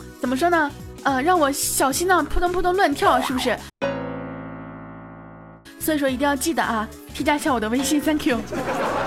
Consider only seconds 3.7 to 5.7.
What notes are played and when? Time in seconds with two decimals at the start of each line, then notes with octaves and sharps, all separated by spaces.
3.82 A1 C4 B4 C#5 A#5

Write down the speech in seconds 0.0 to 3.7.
怎么说呢？呃，让我小心脏扑通扑通乱跳，是不是？